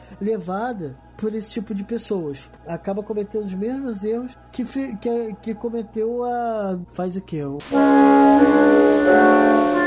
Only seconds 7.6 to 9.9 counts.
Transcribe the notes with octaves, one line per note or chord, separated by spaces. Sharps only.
C#2 C#3 G#3 C#4
C#2 C#3 G#3 D4
D2 C#3 F#3 A3
F4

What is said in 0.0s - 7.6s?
levada por esse tipo de pessoas. Acaba cometendo os mesmos erros que, que, que cometeu a. faz o quê?